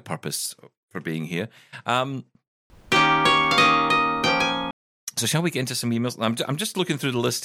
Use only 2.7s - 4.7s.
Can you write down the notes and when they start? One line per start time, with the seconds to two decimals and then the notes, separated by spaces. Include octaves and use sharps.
2.92 D#3 A#3 C#4 G4
3.25 C#5
3.51 F5
3.58 D#3 A#3 C#4 D#5
3.90 D#5
4.24 F3 A#3 C#4 G5
4.40 G#5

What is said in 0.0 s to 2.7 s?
purpose for being here. Um,